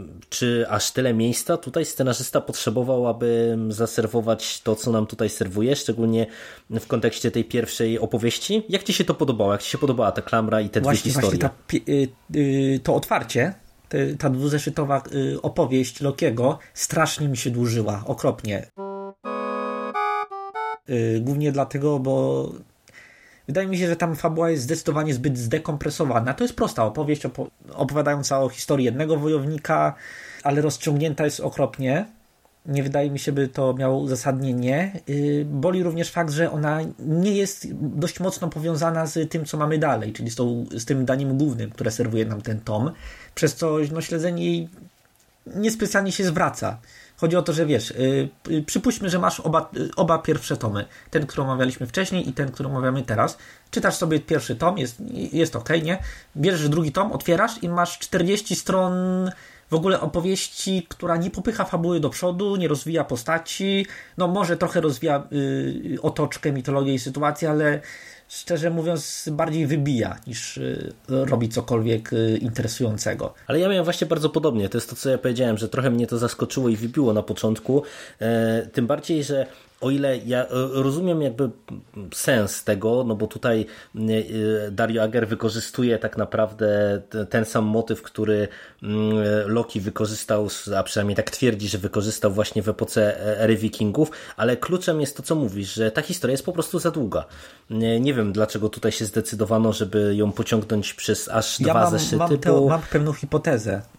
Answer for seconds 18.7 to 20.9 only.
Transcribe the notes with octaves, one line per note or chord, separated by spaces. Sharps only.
G3
G#3 B3 C#5 D#6
G#4 F#5 D6
G4
A4 F#5